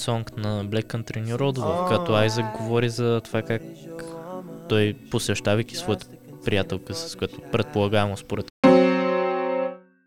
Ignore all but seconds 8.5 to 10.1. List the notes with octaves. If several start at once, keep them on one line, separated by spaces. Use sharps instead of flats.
F#3 C4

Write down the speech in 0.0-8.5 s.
Сонг на Black Country New Road, в А. която Айзак говори за това как той посещавайки своята приятелка, с която предполагаемо според